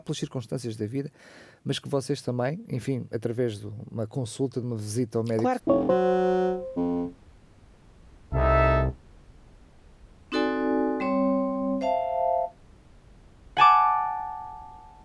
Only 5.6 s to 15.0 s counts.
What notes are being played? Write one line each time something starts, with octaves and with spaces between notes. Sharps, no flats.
F1 E4 C#5
F#3 C5
F2
C2 D#4 A4 E5
C4 D#4 F#4 A4 D5 G#5
G3 C4 C#5
C5 E5 F5 A5
F#5 G#5 A5 D6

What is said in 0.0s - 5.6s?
pelas circunstâncias da vida, mas que vocês também, enfim, através de uma consulta, de uma visita ao médico claro